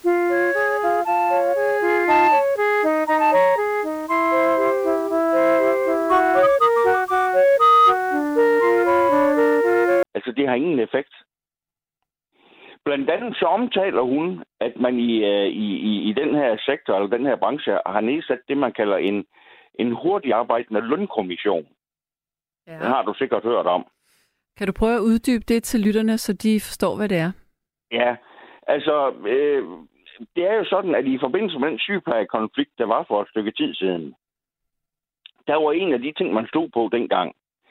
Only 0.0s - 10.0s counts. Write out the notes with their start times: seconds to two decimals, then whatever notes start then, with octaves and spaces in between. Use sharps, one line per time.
0.04 F4
0.29 C#5
0.54 G#4
0.81 F4
1.05 F4 A5
1.30 C#5
1.55 G#4
1.81 F4
2.05 D#4 A5
2.31 C#5
2.56 G#4
2.82 D#4
3.06 D#4 A#5
3.21 A5
3.31 C#5 A#5
3.57 G#4
3.82 D#4
4.08 E4 C6
4.32 C5
4.58 G4
4.82 E4
5.09 E4
5.34 C5
5.59 G4
5.84 E4
6.08 F#4 C#6
6.34 C#5 D6
6.42 D#6
6.49 D6
6.59 A#4 D#6
6.76 D6
6.85 F#4
6.93 D6
7.09 F#4 D6
7.34 C#5
7.59 A#4 D#6
7.85 F#4
8.10 D4
8.36 A#4
8.60 F4 C6
8.85 C#5 B5
9.10 D4
9.36 A#4
9.62 F4
9.87 C#5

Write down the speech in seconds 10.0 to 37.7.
Altså, det har ingen effekt. Blandt andet så omtaler hun, at man i, øh, i, i, i den her sektor, eller den her branche, har nedsat det, man kalder en, en hurtig arbejdende lønkommission. Ja. Det har du sikkert hørt om. Kan du prøve at uddybe det til lytterne, så de forstår, hvad det er? Ja, altså, øh, det er jo sådan, at i forbindelse med den sygeplejekonflikt, der var for et stykke tid siden, der var en af de ting, man stod på dengang,